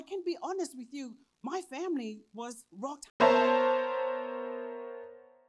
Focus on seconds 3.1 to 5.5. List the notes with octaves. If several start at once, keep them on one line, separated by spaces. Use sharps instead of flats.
B3 A#4 C5 C#5 E5 A5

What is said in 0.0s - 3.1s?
can be honest with you, my family was rocked